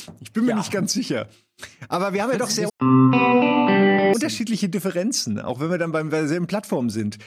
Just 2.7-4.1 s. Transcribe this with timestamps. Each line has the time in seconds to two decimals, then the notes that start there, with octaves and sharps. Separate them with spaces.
2.81 C3
3.13 B3
3.42 D4
3.68 G3
3.98 G3